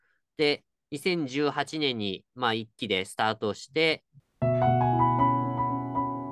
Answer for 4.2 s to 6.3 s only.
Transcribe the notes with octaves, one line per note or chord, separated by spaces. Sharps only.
B2 E5
F#5
B2
G#5
E4
B5
C#4 B5
C#4
B5
C#4
C#4 B5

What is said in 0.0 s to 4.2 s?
で、2018年に、まあ、1期でスタートして、